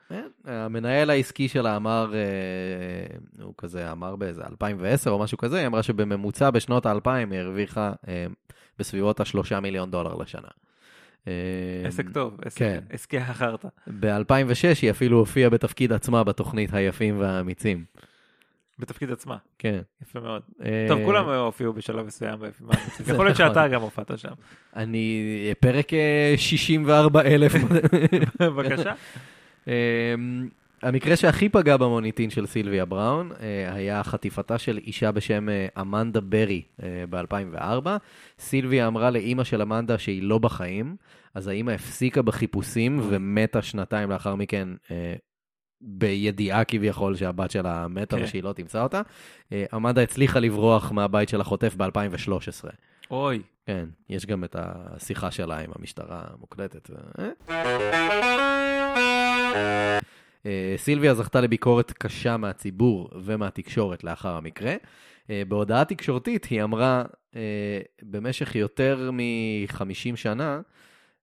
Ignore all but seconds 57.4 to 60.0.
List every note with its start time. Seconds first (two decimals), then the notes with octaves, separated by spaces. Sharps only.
57.49 E3
57.64 B2
57.78 G#2
57.92 E3
58.08 G#3
58.22 B3
58.37 C#4
58.96 B3
59.54 G#2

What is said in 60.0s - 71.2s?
אה? סילביה זכתה לביקורת קשה מהציבור ומהתקשורת לאחר המקרה. אה, בהודעה תקשורתית היא אמרה, אה, במשך יותר מ-50 שנה,